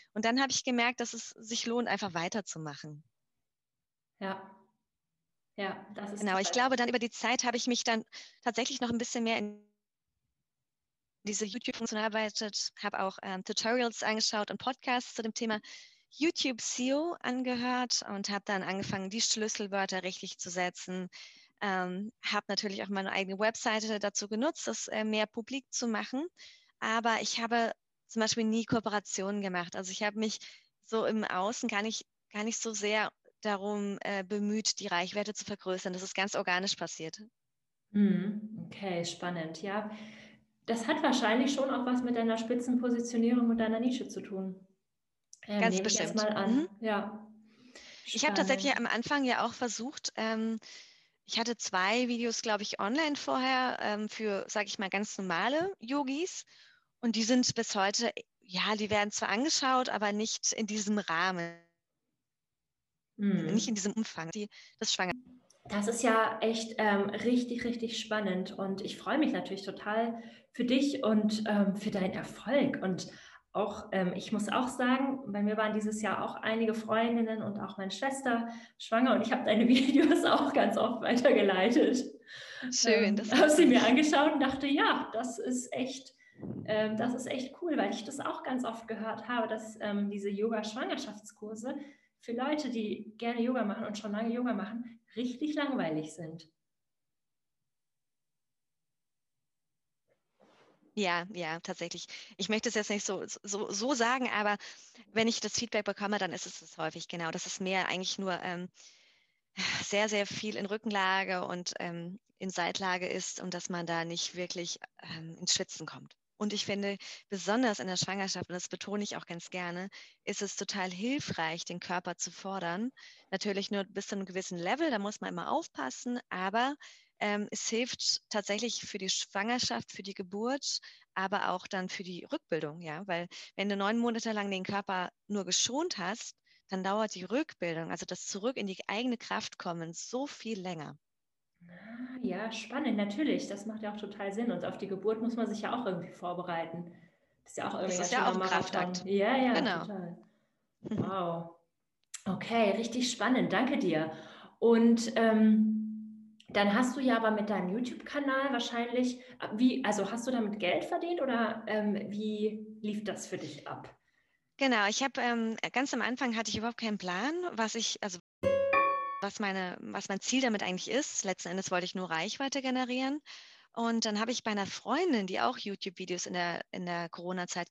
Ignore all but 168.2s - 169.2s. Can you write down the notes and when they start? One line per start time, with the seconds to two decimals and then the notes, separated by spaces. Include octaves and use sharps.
168.43 C5 C#5
168.73 C#6 A6 D7